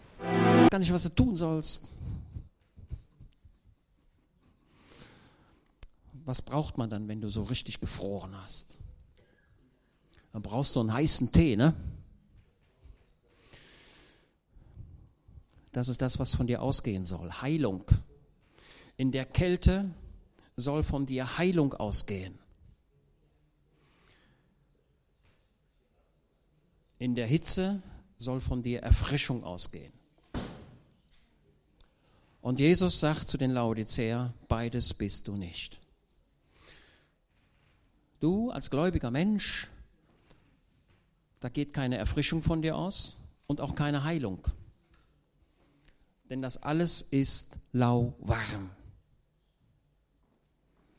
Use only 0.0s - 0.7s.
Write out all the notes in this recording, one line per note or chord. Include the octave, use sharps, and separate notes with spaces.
A2 F3 B3 E4 G4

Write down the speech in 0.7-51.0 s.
gar nicht, was du tun sollst. Was braucht man dann, wenn du so richtig gefroren hast? Dann brauchst du einen heißen Tee, ne? Das ist das, was von dir ausgehen soll. Heilung. In der Kälte soll von dir Heilung ausgehen. In der Hitze soll von dir Erfrischung ausgehen. Und Jesus sagt zu den Laodicea, beides bist du nicht. Du als gläubiger Mensch, da geht keine Erfrischung von dir aus und auch keine Heilung. Denn das alles ist lauwarm.